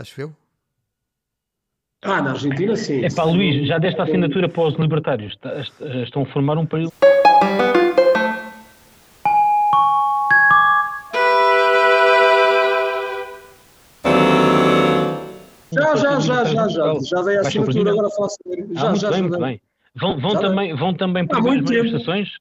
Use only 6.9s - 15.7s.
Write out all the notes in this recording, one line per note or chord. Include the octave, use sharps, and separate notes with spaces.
C#5
G#5
G3
B3
F4
C5
A3
G#5
C#6
G#6
D6
G4 B4 E5
D#2 D3 E3 F#3 C4 D5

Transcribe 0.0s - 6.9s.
Acho eu. Ah, na Argentina sim. É pá, Luís, já deste a assinatura para os libertários? Estão a formar um país.